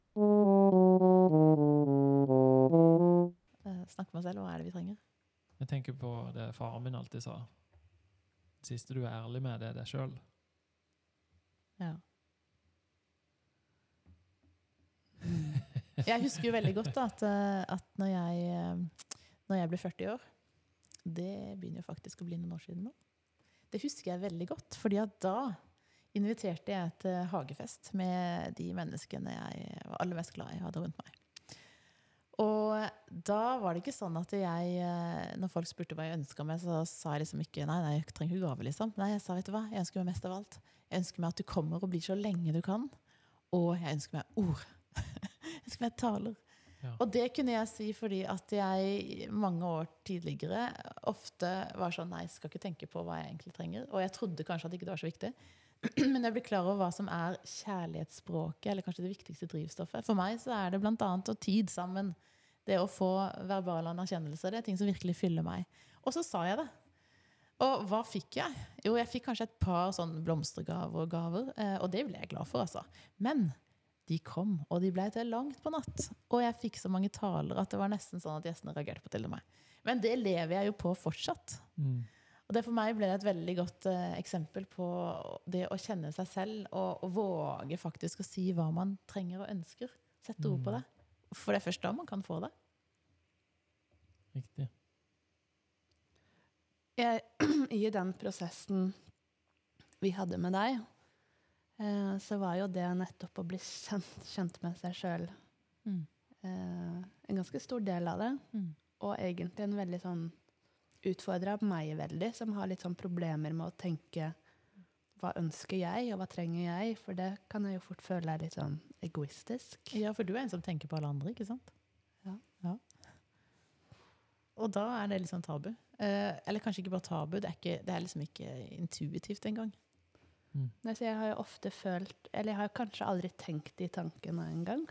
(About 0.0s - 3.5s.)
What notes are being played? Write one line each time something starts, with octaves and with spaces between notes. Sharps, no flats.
G#3
G3
F#3
F#3
D#3
D3
C#3
C3
E3
F3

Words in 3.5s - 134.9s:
Eh, Snakke med oss selv. Hva er det vi trenger? Jeg tenker på det faren min alltid sa. Det siste du er ærlig med, det er deg sjøl. Ja. Jeg husker jo veldig godt da, at, eh, at når, jeg, eh, når jeg ble 40 år Det begynner jo faktisk å bli noen år siden nå. Det husker jeg veldig godt, fordi at da inviterte jeg til hagefest med de menneskene jeg var aller mest glad i hadde rundt meg. Og da var det ikke sånn at jeg, eh, når folk spurte hva jeg ønska meg, så sa jeg liksom ikke nei, nei, jeg trenger ikke gave, liksom. Nei, jeg sa vet du hva, jeg ønsker meg mest av alt. Jeg ønsker meg at du kommer og blir så lenge du kan. Og jeg ønsker meg ord. jeg ønsker meg taler. Og det kunne jeg si fordi at jeg mange år tidligere ofte var sånn Nei, skal ikke tenke på hva jeg egentlig trenger. Og jeg trodde kanskje at ikke det var så viktig. Men jeg blir klar over hva som er kjærlighetsspråket, eller kanskje det viktigste drivstoffet. For meg så er det bl.a. å tid sammen. Det å få verbal anerkjennelse. Det er ting som virkelig fyller meg. Og så sa jeg det. Og hva fikk jeg? Jo, jeg fikk kanskje et par sånn blomstergaver og gaver. eh, Og det ble jeg glad for, altså. Men de kom, og de ble til langt på natt. Og jeg fikk så mange taler at det var nesten sånn at gjestene reagerte på til og med. Men det lever jeg jo på fortsatt. Mm. Og det for meg ble et veldig godt eh, eksempel på det å kjenne seg selv og, og våge faktisk å si hva man trenger og ønsker. Sette ord på Mm. det. For det er først da man kan få det. Riktig. Jeg, I den prosessen vi hadde med deg, eh, så var jo det nettopp å bli kjent, kjent med seg sjøl Mm. eh, en ganske stor del av det. Mm. Og egentlig en veldig sånn Utfordra meg veldig, som har litt sånn problemer med å tenke hva ønsker jeg, og hva trenger jeg? For det kan jeg jo fort føle er litt sånn egoistisk. Ja, for du er en som tenker på alle andre, ikke sant? Ja. Og da er det litt sånn tabu. Eh, eller kanskje ikke bare tabu, det er, ikke, det er liksom ikke intuitivt engang. Mm. Altså, jeg har jo ofte følt Eller jeg har kanskje aldri tenkt de tankene engang.